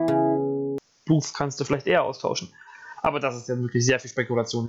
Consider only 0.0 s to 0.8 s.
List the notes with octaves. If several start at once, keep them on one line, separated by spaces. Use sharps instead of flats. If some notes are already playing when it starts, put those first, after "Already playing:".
Already playing: E3 B3 E4
C#3